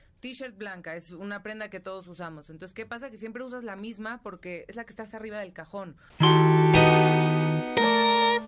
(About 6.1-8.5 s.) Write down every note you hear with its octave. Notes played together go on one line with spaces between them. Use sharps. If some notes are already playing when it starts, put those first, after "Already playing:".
D#3 E4 F#4 G4 A4 C6
B3 D#4
A3 A4 A#4 D5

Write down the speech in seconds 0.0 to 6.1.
T-shirt blanca es una prenda que todos usamos. Entonces, ¿qué pasa? Que siempre usas la misma porque es la que está hasta arriba del cajón.